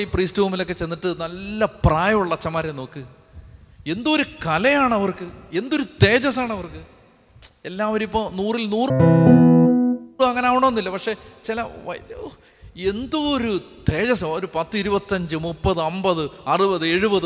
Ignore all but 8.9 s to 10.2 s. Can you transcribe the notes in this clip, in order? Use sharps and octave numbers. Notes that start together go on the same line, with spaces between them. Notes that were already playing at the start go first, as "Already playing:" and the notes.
Already playing: C3
E3
B3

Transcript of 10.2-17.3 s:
അങ്ങനെ ആവണമെന്നില്ല പക്ഷേ ചില എന്തോ ഒരു തേജസ് ഒരു പത്ത് ഇരുപത്തഞ്ച് മുപ്പത് അമ്പത് അറുപത് എഴുപത്